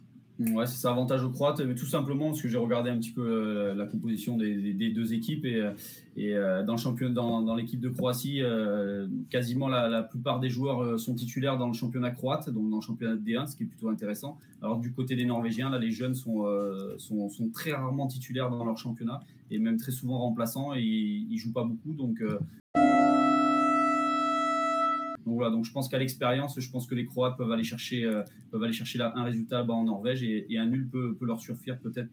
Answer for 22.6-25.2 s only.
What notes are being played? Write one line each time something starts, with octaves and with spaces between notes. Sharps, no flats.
C4 D4 E5 F5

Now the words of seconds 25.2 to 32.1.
voilà, donc je pense qu'à l'expérience, je pense que les Croates peuvent aller chercher, peuvent aller chercher un résultat bas en Norvège et, un nul peut, leur suffire peut-être